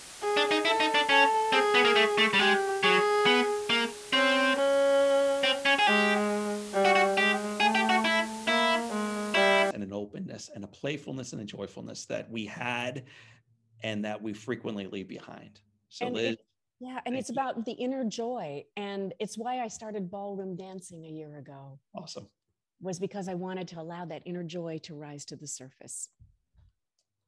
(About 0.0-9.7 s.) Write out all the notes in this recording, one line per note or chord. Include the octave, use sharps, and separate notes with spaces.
G#4
D4
D#4
E4 A4
D#4
D4
C#4 A4
C4 G#4
B3
A#3
A3
A3
G3
G#3 G4
F#3 G#4
B3
A#3
C4 C#4
C#4
C4
C#4
G#4
G#3 G4
G3
F#4
F#4
G#3 G4
A3 G#4
G4
F#4
E4
A#3 E4
G#3
G3 E4